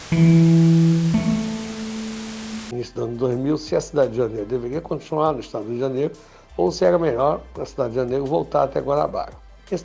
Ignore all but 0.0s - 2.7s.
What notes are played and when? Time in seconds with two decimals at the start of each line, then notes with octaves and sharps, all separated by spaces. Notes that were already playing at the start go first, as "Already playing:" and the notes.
0.12 E3
1.14 A3